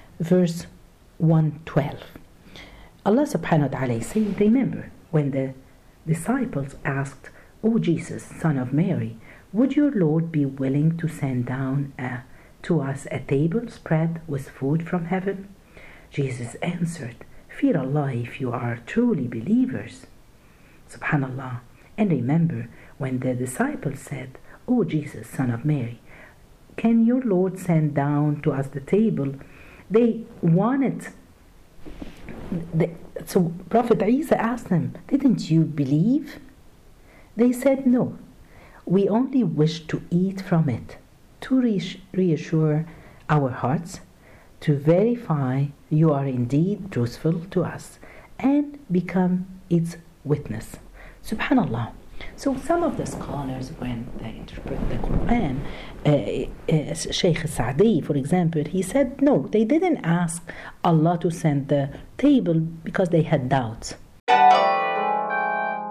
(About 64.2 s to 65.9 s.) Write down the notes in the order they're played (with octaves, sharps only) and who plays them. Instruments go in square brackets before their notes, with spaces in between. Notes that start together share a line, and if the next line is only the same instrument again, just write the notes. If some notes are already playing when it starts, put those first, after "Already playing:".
[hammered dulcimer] D#3 G3 [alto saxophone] B4 [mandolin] F#5 A5 F#6
[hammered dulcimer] F3 G5 A5 [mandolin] A3 D5
[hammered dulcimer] G#3
[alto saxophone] G5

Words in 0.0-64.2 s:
verse 112, Allah subhanahu wa ta'ala says, Remember when the disciples asked, O Jesus, son of Mary, would your Lord be willing to send down a, to us a table spread with food from heaven? Jesus answered, Fear Allah if you are truly believers. Subhanallah. And remember when the disciples said, O Jesus, son of Mary, can your Lord send down to us the table? They wanted. The, so Prophet Isa asked them, Didn't you believe? They said, No. We only wish to eat from it, to reassure our hearts, to verify you are indeed truthful to us, and become its witness. Subhanallah. So some of the scholars, when they interpret the Quran, uh, uh, Sheikh Sa'di, for example, he said, no, they didn't ask Allah to send the table because they had doubts.